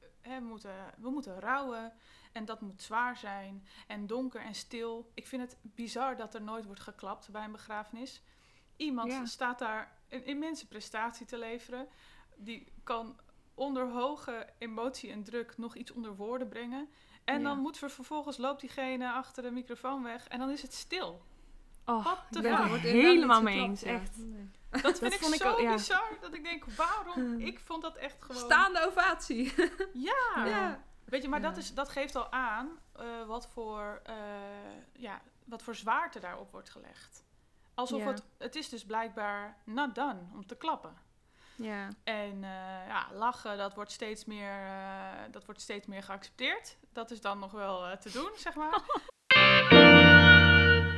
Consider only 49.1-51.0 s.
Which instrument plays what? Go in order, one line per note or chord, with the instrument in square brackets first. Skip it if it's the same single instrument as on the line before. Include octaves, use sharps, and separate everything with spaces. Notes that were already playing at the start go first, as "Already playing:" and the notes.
[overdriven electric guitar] C5 D5
[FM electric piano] F2 E3 [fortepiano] A#3 D4 [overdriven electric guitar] A#4 [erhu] F#6